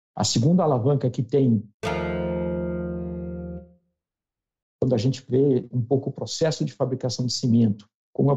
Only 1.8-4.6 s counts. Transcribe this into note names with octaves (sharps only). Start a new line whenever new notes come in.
D#2 F3 A3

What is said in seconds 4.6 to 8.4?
quando a gente vê um pouco o processo de fabricação de cimento, como é o